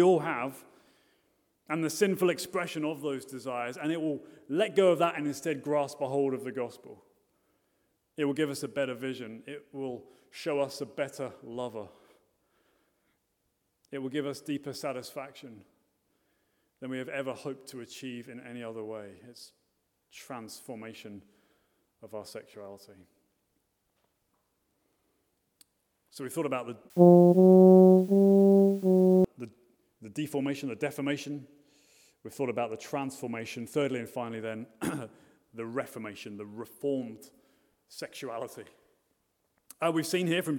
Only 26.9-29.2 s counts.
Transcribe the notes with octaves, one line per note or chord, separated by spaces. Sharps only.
F3
F#3
G3
F#3